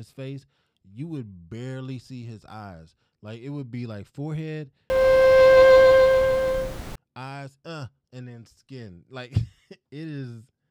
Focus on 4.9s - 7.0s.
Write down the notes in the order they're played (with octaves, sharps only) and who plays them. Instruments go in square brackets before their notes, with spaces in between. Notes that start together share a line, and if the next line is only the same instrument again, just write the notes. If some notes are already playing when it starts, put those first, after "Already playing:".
Already playing: [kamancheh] C5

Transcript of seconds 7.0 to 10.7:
eyes, uh, and then skin. Like it is,